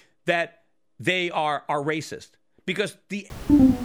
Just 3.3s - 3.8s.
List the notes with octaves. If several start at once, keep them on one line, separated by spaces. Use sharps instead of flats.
D4
C4
B3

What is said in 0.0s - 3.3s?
that they are are racist because the